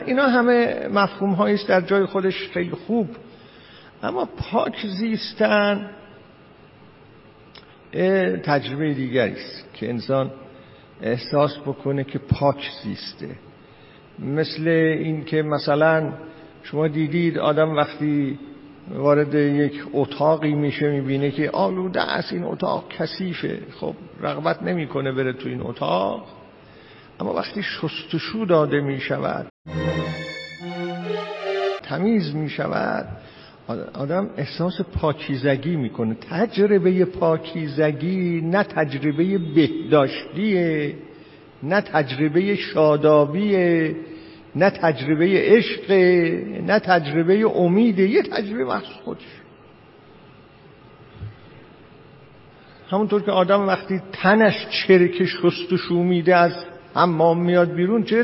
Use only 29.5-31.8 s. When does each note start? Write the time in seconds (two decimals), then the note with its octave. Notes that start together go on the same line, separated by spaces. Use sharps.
29.65 E2 D#3 C5 A#6
29.97 A6 C#7
30.57 F3 F#5
30.98 G#4 A4 D#5
31.32 G4 D5 D#5 F5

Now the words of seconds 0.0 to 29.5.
اینا همه مفهوم است در جای خودش خیلی خوب. اما پاک زیستن تجربه دیگری است که انسان احساس بکنه که پاک زیسته. مثل این که مثلا شما دیدید آدم وقتی وارد یک اتاقی میشه می‌بینه که آلوده است این اتاق کثیفه. خب رغبت نمی‌کنه بره تو این اتاق. اما وقتی شستشو داده می‌شود